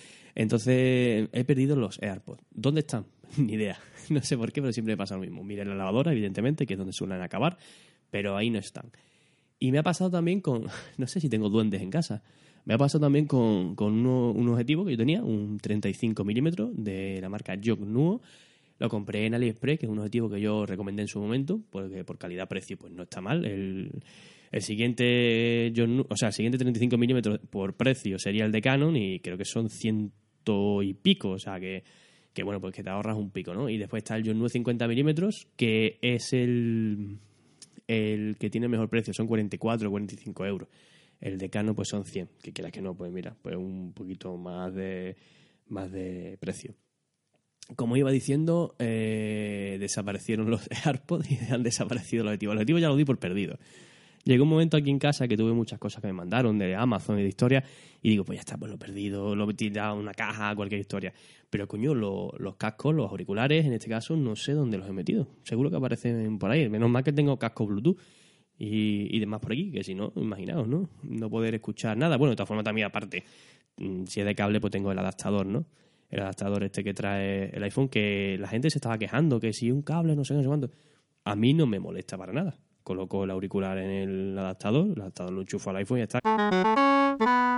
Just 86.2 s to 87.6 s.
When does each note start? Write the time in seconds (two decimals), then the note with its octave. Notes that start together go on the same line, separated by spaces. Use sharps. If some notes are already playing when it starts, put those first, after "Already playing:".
86.25 A3
86.37 G#3
86.51 F#3
86.64 A3
86.76 C#4
87.20 A3
87.26 B3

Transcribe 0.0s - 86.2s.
Entonces, he perdido los AirPods. ¿Dónde están? Ni idea. No sé por qué, pero siempre me pasa lo mismo. Mire la lavadora, evidentemente, que es donde suelen acabar, pero ahí no están. Y me ha pasado también con, no sé si tengo duendes en casa, me ha pasado también con, con un objetivo que yo tenía, un 35 milímetros de la marca Jog Nuo, lo compré en AliExpress, que es un objetivo que yo recomendé en su momento, porque por calidad-precio pues no está mal. El, siguiente, o sea, el siguiente 35 milímetros por precio sería el de Canon y creo que son ciento y pico, o sea que, que bueno, pues que te ahorras un pico, ¿no? Y después está el John 50 milímetros, que es el, el que tiene mejor precio, son 44 o 45 euros. El de Canon pues son 100, que quieras que no, pues mira, pues un poquito más de, más de precio como iba diciendo, eh, desaparecieron los AirPods y han desaparecido los objetivos. Los objetivos ya los di por perdido. Llegó un momento aquí en casa que tuve muchas cosas que me mandaron de Amazon y de historia y digo, pues ya está, pues lo he perdido, lo he tirado una caja, cualquier historia. Pero coño, los cascos, los auriculares, en este caso, no sé dónde los he metido. Seguro que aparecen por ahí. Menos mal que tengo cascos Bluetooth y, y demás por aquí, que si no, imaginaos, ¿no? No poder escuchar nada. Bueno, de todas formas también aparte, mm, si es de cable, pues tengo el adaptador, ¿no? El adaptador este que trae el iPhone, que la gente se estaba quejando, que si un cable, no sé, no sé cuánto. A mí no me molesta para nada. Coloco el auricular en el adaptador, el adaptador lo enchufo al iPhone y ya está,